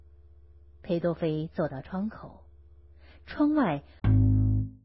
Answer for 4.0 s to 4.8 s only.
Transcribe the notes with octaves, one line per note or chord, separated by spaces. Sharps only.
G#1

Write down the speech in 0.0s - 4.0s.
裴多菲走到窗口，窗外